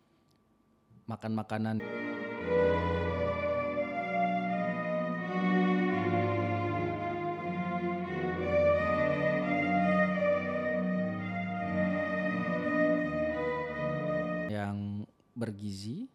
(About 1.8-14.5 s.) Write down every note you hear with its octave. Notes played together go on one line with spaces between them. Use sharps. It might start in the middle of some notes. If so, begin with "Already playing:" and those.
Already playing: A#2 G#3 D4 A#4
F2 D#3 G#3 D4 B4
B2 G#3 D4 D5
B2 F#3 D4 F5
A#2 F3 G#3 B3 D#5
A#2 F#3 B3 D4 F#4
G#2 F3 A#3 D4 F4
D#2 D#3 G#3
F4
F#2 F3 A#3 F4
F2 D#3 G#3 B3 F#4
D5
D2 D3 F#3 B3 D4 D#5
D#5
F#2 D#3 F#3 F5
D#5
F#2 D#3 F#3 B3 D5
D#5
G#2 D#3 F#3 D#5
F5
F#2 D#3 A#3 D4 D#5
A#2 F3 B3 D4
D#5
D#2 D#3 A#3 D#5
B4
D2 D3 F3 A#3 D#5
D#5